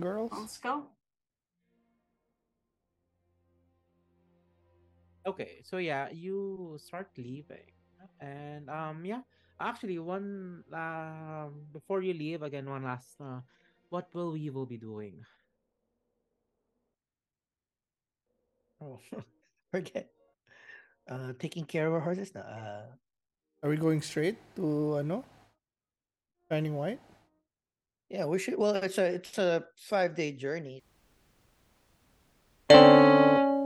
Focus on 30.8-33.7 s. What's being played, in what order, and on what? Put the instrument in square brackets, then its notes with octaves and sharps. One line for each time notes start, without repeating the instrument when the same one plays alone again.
[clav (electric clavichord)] D3 C4 [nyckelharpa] C#4 [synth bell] D5